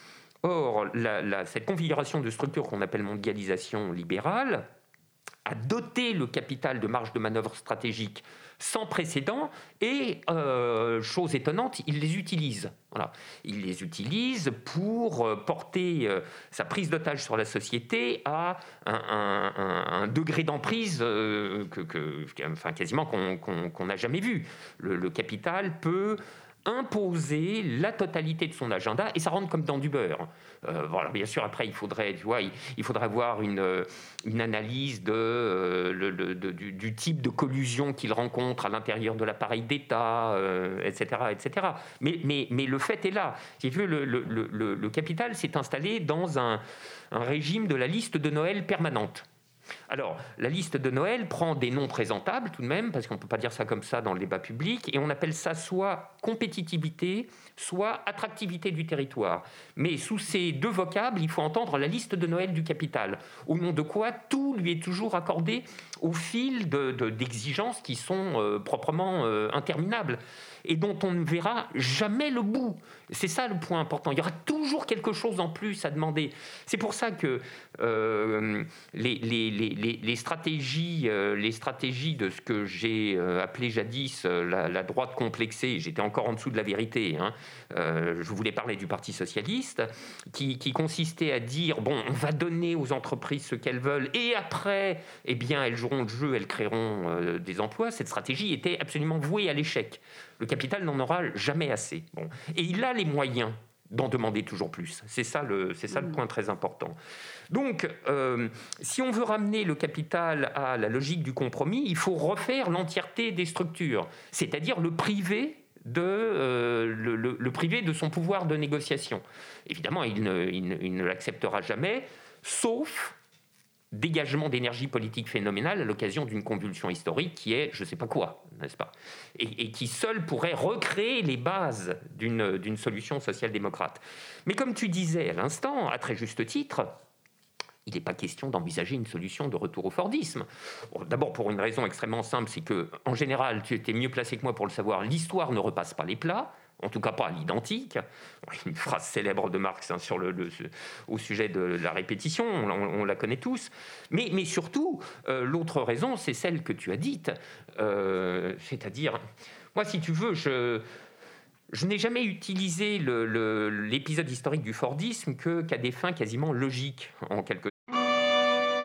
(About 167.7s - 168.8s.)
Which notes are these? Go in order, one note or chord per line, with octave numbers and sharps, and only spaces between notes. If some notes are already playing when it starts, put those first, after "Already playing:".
B3 D5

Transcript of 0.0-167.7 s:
Or, cette configuration de structure qu'on appelle mondialisation libérale a doté le capital de marge de manœuvre stratégique sans précédent et, euh, chose étonnante, il les utilise. Voilà. Il les utilise pour euh, porter euh, sa prise d'otage sur la société à un, degré d'emprise quasiment qu'on n'a jamais vu. le, capital peut imposer la totalité de son agenda et ça rentre comme dans du beurre. Euh, voilà, bien sûr, après, il faudrait, tu vois, il, faudrait avoir une, euh, une analyse de, euh, le, du, type de collusion qu'il rencontre à l'intérieur de l'appareil d'État, etc., etc. Mais, mais, mais le fait est là. Si tu veux, le, le capital s'est installé dans un, un régime de la liste de Noël permanente. Alors, la liste de Noël prend des noms présentables tout de même, parce qu'on ne peut pas dire ça comme ça dans le débat public, et on appelle ça soit compétitivité, soit attractivité du territoire. Mais sous ces deux vocables, il faut entendre la liste de Noël du capital, au nom de quoi tout lui est toujours accordé au fil d'exigences qui sont euh, proprement euh, interminables et dont on ne verra jamais le bout. C'est ça le point important. Il y aura toujours quelque chose en plus à demander. C'est pour ça que euh, les, les, les, les, stratégies, les stratégies de ce que j'ai appelé jadis la, droite complexée, j'étais encore en dessous de la vérité, hein, je voulais parler du Parti socialiste, qui, qui, consistait à dire, bon, on va donner aux entreprises ce qu'elles veulent, et après, eh bien, elles joueront le jeu, elles créeront des emplois. Cette stratégie était absolument vouée à l'échec. Le capital n'en aura jamais assez. Bon. Et il a les moyens d'en demander toujours plus. C'est ça, le, c'est ça le mm. point très important. Donc, euh, si on veut ramener le capital à la logique du compromis, il faut refaire l'entièreté des structures, c'est-à-dire le privé de, euh, le, privé de son pouvoir de négociation. Évidemment, il ne, il ne l'acceptera jamais, sauf dégagement d'énergie politique phénoménale à l'occasion d'une convulsion historique qui est je ne sais pas quoi, n'est-ce pas? Et, qui seul pourrait recréer les bases d'une solution social-démocrate. Mais comme tu disais à l'instant, à très juste titre, il n'est pas question d'envisager une solution de retour au Fordisme. D'abord pour une raison extrêmement simple, c'est que en général, tu étais mieux placé que moi pour le savoir, l'histoire ne repasse pas les plats en tout cas pas à l'identique. Une phrase célèbre de Marx hein, sur le, au sujet de la répétition, on, la connaît tous. Mais, surtout, euh, l'autre raison, c'est celle que tu as dite. Euh, c'est-à-dire, moi, si tu veux, je, je n'ai jamais utilisé l'épisode historique du Fordisme qu'à des fins quasiment logiques, en quelque